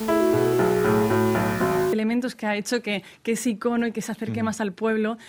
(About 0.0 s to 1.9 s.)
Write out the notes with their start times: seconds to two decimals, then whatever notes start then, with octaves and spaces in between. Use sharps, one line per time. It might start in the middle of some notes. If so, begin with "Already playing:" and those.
Already playing: A3
0.08 E4 G#4
0.21 F#4
0.33 B2 G#4
0.46 A4
0.54 F#4
0.59 B1 G#4
0.84 A2
1.10 A2 F#4
1.35 B1
1.60 G#1 F#4